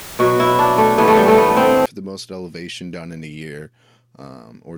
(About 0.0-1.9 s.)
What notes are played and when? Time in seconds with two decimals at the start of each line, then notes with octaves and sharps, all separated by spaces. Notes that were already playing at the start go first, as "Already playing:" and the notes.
0.19 B2 F#3 F#4
0.40 E4
0.59 D4
0.78 A3
0.98 A2 E3 G3 B3
1.08 A3
1.17 G3
1.28 A3
1.38 B3
1.57 C4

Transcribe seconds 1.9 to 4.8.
for the most elevation done in a year um, or